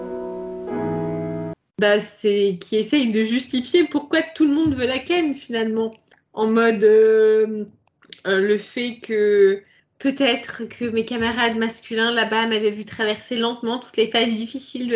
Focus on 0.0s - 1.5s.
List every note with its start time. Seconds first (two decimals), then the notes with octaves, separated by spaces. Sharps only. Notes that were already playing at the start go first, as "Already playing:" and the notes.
Already playing: F#3 B3 E4 B4
0.67 G#2 E3 B3 E4 G#4